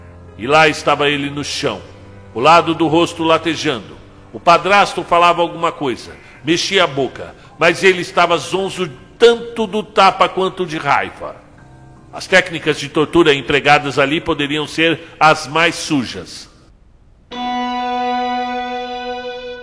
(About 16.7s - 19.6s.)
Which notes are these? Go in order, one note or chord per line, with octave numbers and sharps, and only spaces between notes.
B3 B4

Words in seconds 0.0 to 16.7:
E lá estava ele no chão, o lado do rosto latejando. O padrasto falava alguma coisa, mexia a boca, mas ele estava zonzo tanto do tapa quanto de raiva. As técnicas de tortura empregadas ali poderiam ser as mais sujas.